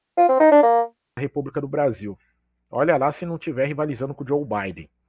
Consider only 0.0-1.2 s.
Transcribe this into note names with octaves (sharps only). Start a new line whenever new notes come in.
F4
C4
D#4
D4
A#3